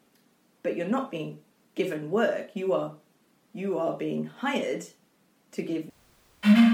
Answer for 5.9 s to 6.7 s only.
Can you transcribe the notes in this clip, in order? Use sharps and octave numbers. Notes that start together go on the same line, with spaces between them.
G#3
A#3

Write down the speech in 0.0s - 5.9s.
but you're not being given work. You are you are being hired to give